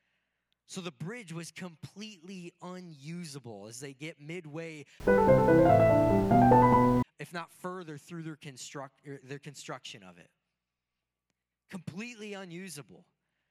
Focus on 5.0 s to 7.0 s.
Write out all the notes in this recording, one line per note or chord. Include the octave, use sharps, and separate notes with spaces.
G3 B4
A4
C3 C5
A4
E3 B4
C5
F5
A2 E5
E5
D4
G3
B2 F5
G5
B3 A5
B5
B2 B5